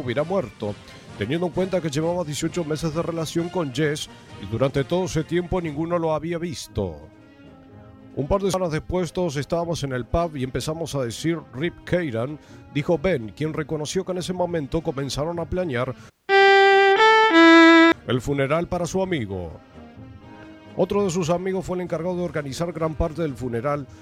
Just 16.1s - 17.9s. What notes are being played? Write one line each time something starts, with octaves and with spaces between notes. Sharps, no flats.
G4
A4
E4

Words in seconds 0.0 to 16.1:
hubiera muerto, teniendo en cuenta que llevaba 18 meses de relación con Jess y durante todo ese tiempo ninguno lo había visto. Un par de semanas después todos estábamos en el pub y empezamos a decir Rip Keiran, dijo Ben, quien reconoció que en ese momento comenzaron a planear